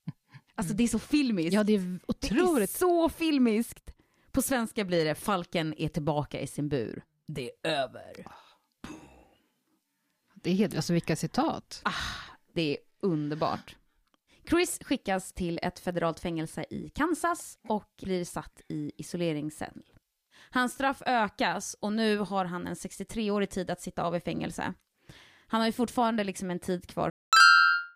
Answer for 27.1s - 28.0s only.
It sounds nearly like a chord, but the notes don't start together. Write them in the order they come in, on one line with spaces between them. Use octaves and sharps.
E6 G6 F6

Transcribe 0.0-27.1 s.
Alltså det är så filmiskt. Ja, det är Det är otroligt. så filmiskt. På svenska blir det Falken är tillbaka i sin bur. Det är över. Det är helt, alltså vilka citat. Det är underbart. Chris skickas till ett federalt fängelse i Kansas och blir satt i isoleringscell. Hans straff ökas och nu har han en 63-årig tid att sitta av i fängelse. Han har ju fortfarande liksom en tid kvar